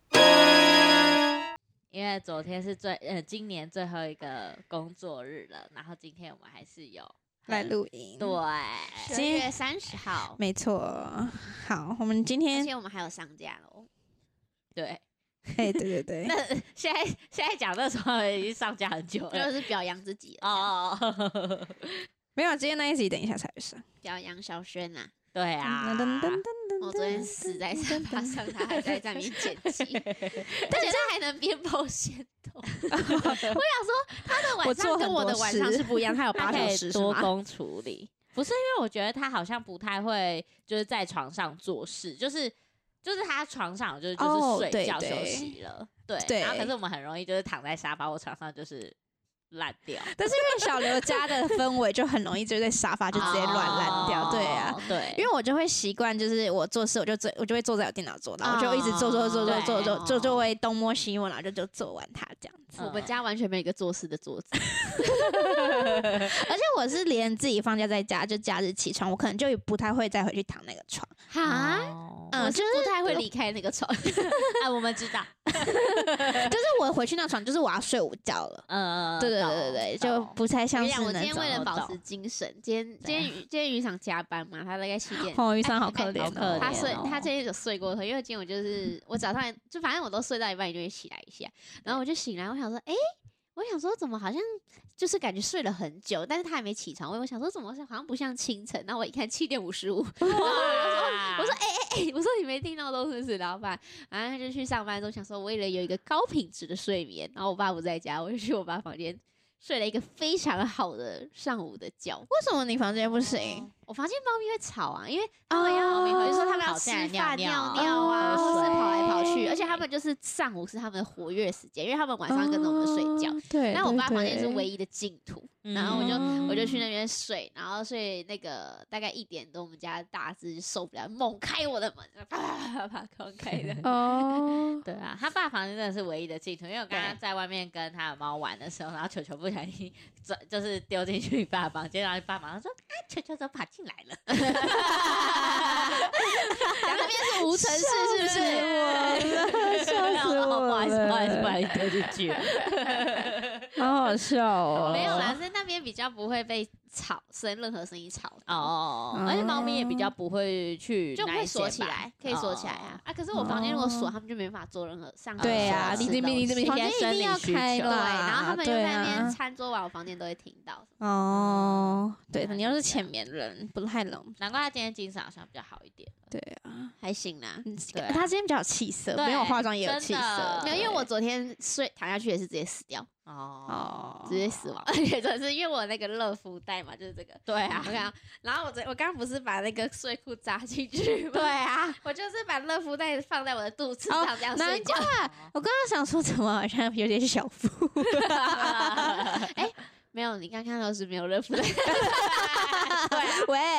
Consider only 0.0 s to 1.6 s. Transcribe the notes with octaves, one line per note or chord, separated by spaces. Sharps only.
F2 D4 E4 D#5 A#5 D#6 G#6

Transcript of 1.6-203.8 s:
因为昨天是最呃今年最后一个工作日了，然后今天我们还是有来录音，对，十月三十号，没错。好，我们今天而天，且我们还有上架喽。对，哎，对对对， 那现在现在讲的时候已经上架很久了就。是表扬自己了，哦，没有，今天那一集等一下才会上。表扬小轩呐。对啊，我昨天死在沙发上，他还在在那边剪辑， 而且他还能边包线头。我想说，他的晚上跟我的晚上是不一样，他有八他可以小时是吗？多工处理。不是因为我觉得他好像不太会，就是在床上做事，就是就是他床上就是就哦是睡觉休息了，对。对然后可是我们很容易就是躺在沙发或床上就是烂掉，但是因为小刘家的氛围就很容易就在沙发就直接乱烂掉，哦对啊。，对，因为我就会习惯，就是我做事，我就坐，我就会坐在我电脑桌，然后我就一直做做做做对做做做，就会东摸西摸，然后就就做完它这样子。我们家完全没有一个做事的桌子，而且我是连自己放假在家，就假日起床，我可能就不太会再回去躺那个床。哈，哦嗯就是不太会离开那个床。啊，我们知道，就是我回去那床，就是我要睡午觉了。嗯，对对对对对，就不太像是那今天为了。保持精神，今天今天今天渔场加班嘛，他大概七点。哦，雨伞好 可怜好可哦，他睡哦，他今天有睡过头，因为今天我就是我早上就反正我都睡到一半，就会起来一下，然后我就醒来，我想说，哎、我想说怎么好像就是感觉睡了很久，但是他还没起床，我我想说怎么好像不像清晨，然后我一看七点五十五， 哇我说哎哎哎，我说你没听到都是不是？然后爸，然后他就去上班，都想说为了有一个高品质的睡眠，然后我爸不在家，我就去我爸房间睡了一个非常好的上午的觉。为什么你房间不行？我房间猫咪会吵啊，因为他们要，哦比如说他们要吃饭、尿尿啊，喝水或是跑来跑去，而且他们就是上午是他们的活跃时间，因为他们晚上跟着我们睡觉。哦对，那我爸房间是唯一的净土，嗯然后我就嗯我就去那边睡，然后睡那个大概一点多，我们家大只受不了，猛开我的门，啪啪啪啪狂开的。哦， 对啊，他爸房间真的是唯一的净土，因为我刚刚在外面跟他的猫玩的时候，然后球球不小心转，就是丢进去你爸房间，然后你爸马上说：“啊，球球怎么跑进来了然后那边是无尘室，是不是？笑死我了，哦不好意思，不好意思，不好意思丢进去了。好好笑哦。没有啦，是那边比较不会被吵声，任何声音吵。哦，嗯而且猫咪也比较不会去就会那一间吧锁起来，可以锁起来啊、啊！可是我房间如果锁，他们就没法做任何上课对啊，你这边你这边房间一定要开对对，然后他们就在那边啊。餐桌玩，我房间都会听到。哦，对，你要是浅眠人，不太冷。难怪他今天精神好像比较好一点。对啊，还行啦，他今天比较有气色，没有化妆也有气色。没有，因为我昨天睡躺下去也是直接死掉，哦哦，直接死亡， 而且真的是因为我那个热敷袋嘛，就是这个。对啊我， 看，然后我这我刚刚不是把那个睡裤扎进去吗？对啊，我就是把热敷袋放在我的肚子哦上这样睡觉。难怪我刚刚想说，怎么好像有点小腹？哎没有，你刚看到是没有热敷袋， 对啊，喂，